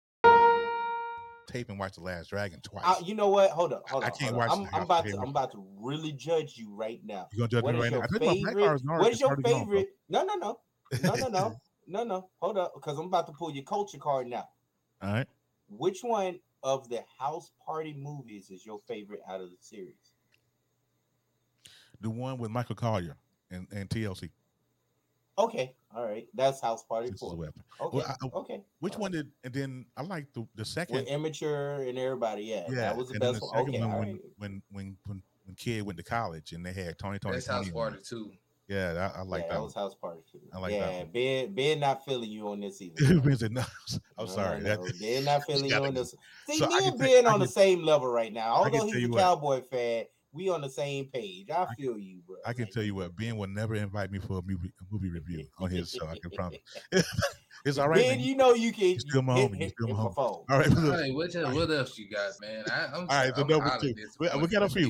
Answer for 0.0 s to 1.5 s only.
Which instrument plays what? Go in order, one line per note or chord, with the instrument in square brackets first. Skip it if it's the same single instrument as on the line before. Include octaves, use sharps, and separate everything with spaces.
[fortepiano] A#4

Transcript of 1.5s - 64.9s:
tape and watch The Last Dragon twice. Uh, you know what? Hold up, hold I up. can't hold up. watch I'm, I'm about to. I'm about to really judge you right now. you gonna judge What me right now? your I think my black favorite? What is your already gone, favorite? No, no, no, no, no, no, no, no. Hold up, because I'm about to pull your culture card now. All right. Which one of the house party movies is your favorite out of the series? The one with Michael Colyar and, and TLC. Okay, all right, that's house party This four. Okay, Well, I- okay. Which all one right. did and then I like the the second With immature and everybody, yeah, yeah, that was the and best the one. Okay, one when, right. when when when when kid went to college and they had Tony Tony That's Tony House. Party too. Yeah, I, I like yeah, that. that one. was house party. Too. I like that yeah. Ben, Ben, not feeling you on this either. Ben said, no, I'm No, sorry. no, That- Ben not feeling you on this. See, So me and Ben I on the same level right now. Although he's a cowboy fan, we on the same page. I feel you, bro. I can Like, tell you what, Ben will never invite me for a movie, a movie review on his show. I can promise. it's all right. Ben, man. you know you can. You still my hit, homie. You hit, still hit my my homie. phone. all right, All look, right, what, what else you got, man? I, I'm, all right. So I'm number two, we, we got a few.